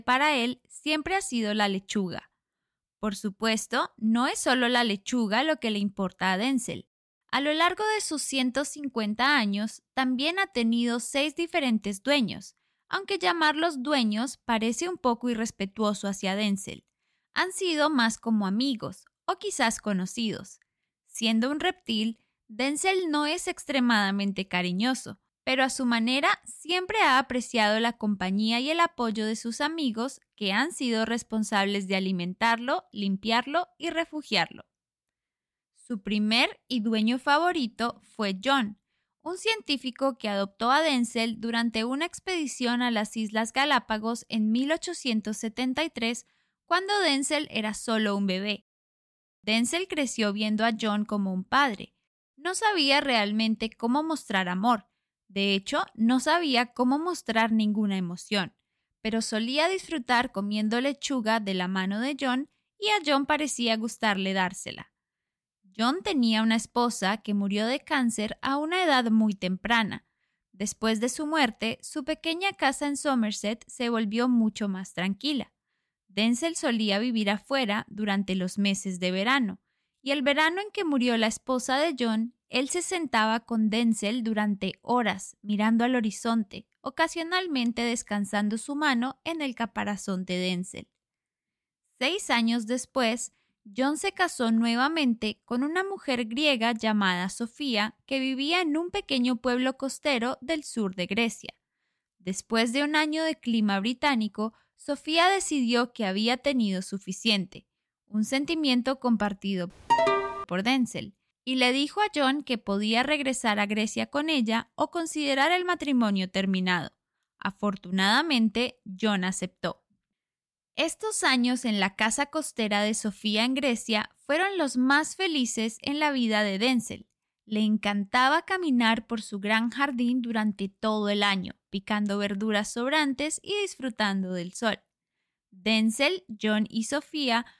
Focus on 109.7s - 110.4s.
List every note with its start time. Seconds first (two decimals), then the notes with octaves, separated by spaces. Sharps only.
109.90 A#5
109.98 E5
110.07 G4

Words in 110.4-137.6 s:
por Denzel, y le dijo a John que podía regresar a Grecia con ella o considerar el matrimonio terminado. Afortunadamente, John aceptó. Estos años en la casa costera de Sofía en Grecia fueron los más felices en la vida de Denzel. Le encantaba caminar por su gran jardín durante todo el año, picando verduras sobrantes y disfrutando del sol. Denzel, John y Sofía